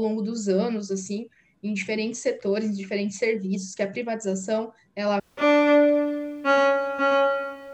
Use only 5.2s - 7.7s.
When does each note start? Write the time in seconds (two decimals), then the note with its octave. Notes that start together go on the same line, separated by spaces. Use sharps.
5.38 D4
6.45 C#4
6.99 C#4